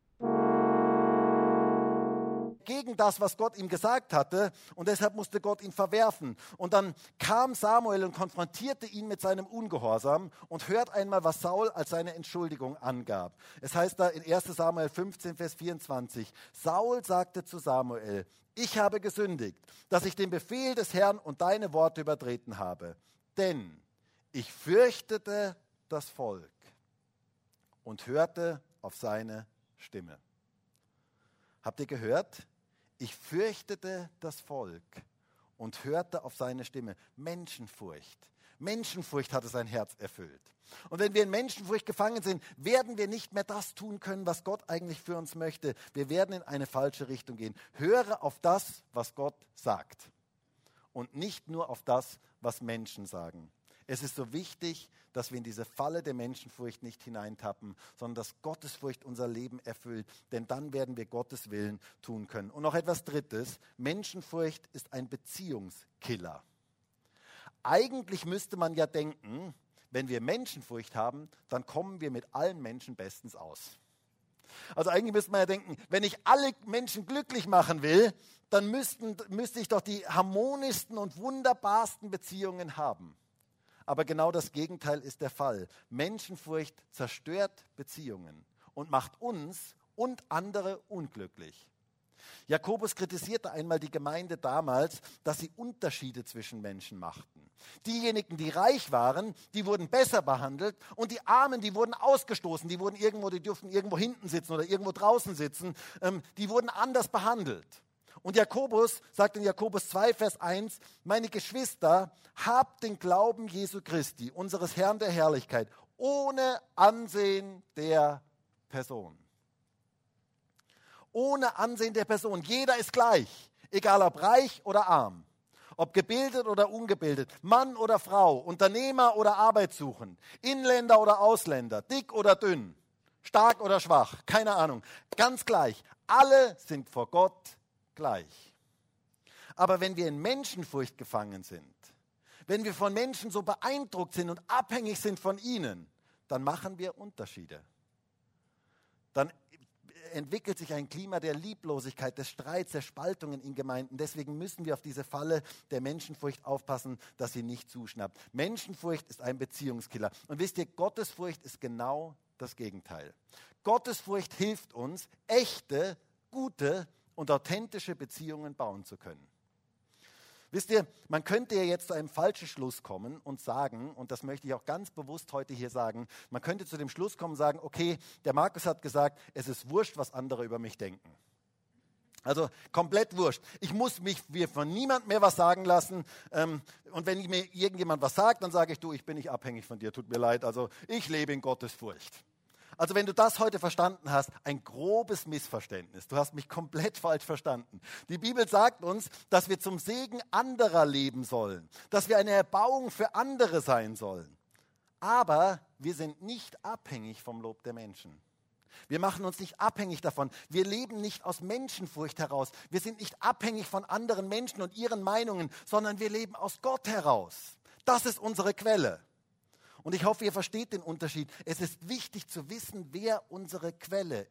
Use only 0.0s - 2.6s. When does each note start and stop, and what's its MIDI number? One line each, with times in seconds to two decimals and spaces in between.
0.23 2.48 49
0.23 2.48 56
0.23 2.48 58
0.23 2.48 64
0.23 2.48 66
0.23 2.48 69